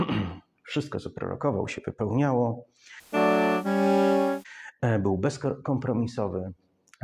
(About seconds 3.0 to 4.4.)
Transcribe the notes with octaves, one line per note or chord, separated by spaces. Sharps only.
F#3 A3 D4 C#5 D5
G3 C#4